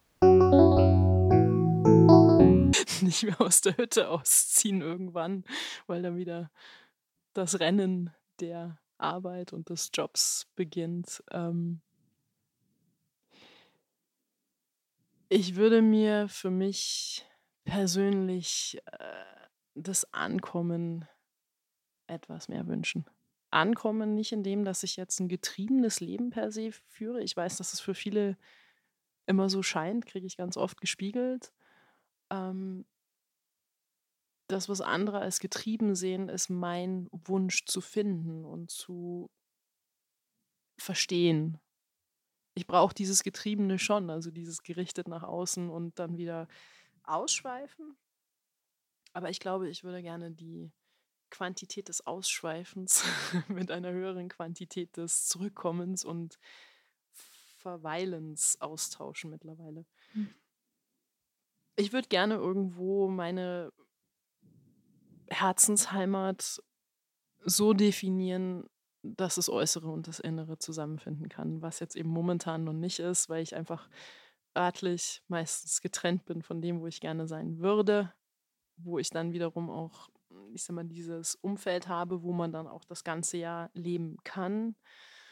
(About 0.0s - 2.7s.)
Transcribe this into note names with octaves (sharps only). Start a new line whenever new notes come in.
F#2 F#3 F#4
F#4
C#4
E4
C#4
F#2 F#3 E4
A2 E3 F#4
A2 E3 A4
E4
F#4
E4
E2 B2 F#3 C#4